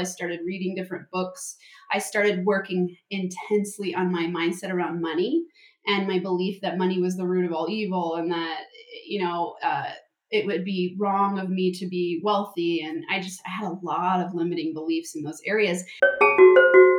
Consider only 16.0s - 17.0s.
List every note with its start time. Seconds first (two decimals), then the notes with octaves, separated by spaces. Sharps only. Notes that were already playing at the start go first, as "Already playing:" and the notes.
16.02 C#5
16.21 G#4 A5
16.38 F#4
16.56 C5
16.74 F#4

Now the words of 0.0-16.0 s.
I started reading different books. I started working intensely on my mindset around money and my belief that money was the root of all evil and that, you know, uh, it would be wrong of me to be wealthy and i just I had a lot of limiting beliefs in those areas